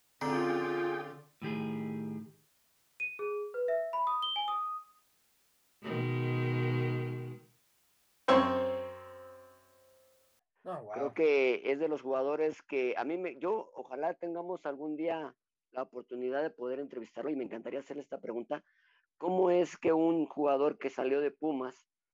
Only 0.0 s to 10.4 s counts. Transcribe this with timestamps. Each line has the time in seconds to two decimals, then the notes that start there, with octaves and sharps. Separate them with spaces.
0.21 D3 C4 C#4 F4 G#4 G5
1.42 A2 D#3 G4 G#4
3.00 D#7
3.19 G#4
3.54 B4
3.68 E5
3.93 B5
4.07 D#6
4.22 G7
4.36 G#5
4.48 D#6
5.83 B2 D#3 G#3
8.28 F#2 C4 C5 C#5 C#6 E6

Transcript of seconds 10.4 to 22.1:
Creo que es de los jugadores que a mí me, yo ojalá tengamos algún día la oportunidad de poder entrevistarlo y me encantaría hacerle esta pregunta. ¿Cómo es que un jugador que salió de Pumas